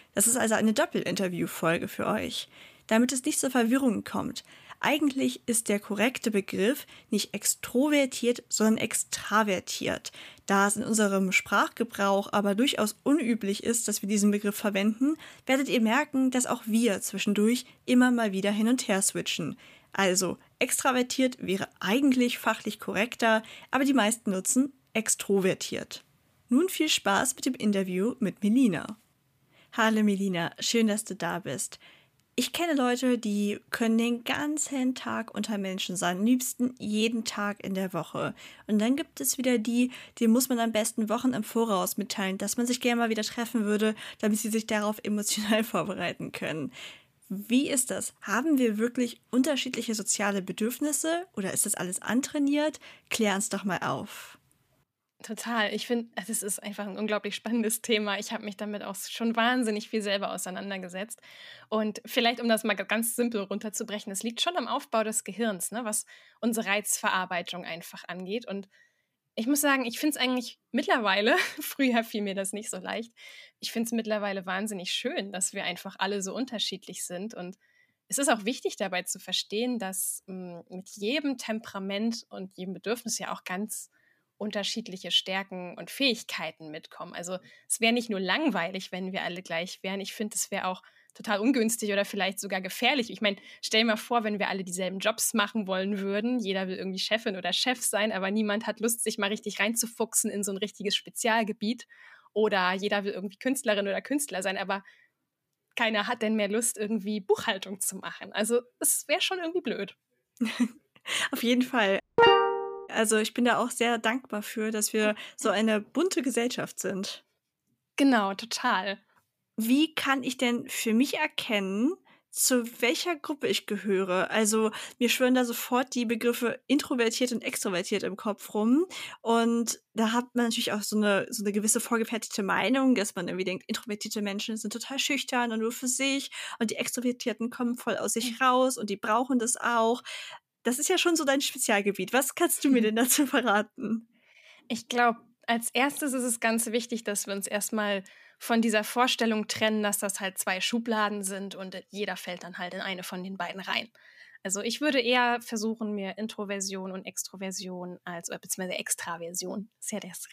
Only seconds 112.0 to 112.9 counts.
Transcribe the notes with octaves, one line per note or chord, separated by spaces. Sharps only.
G4 A#4 A#5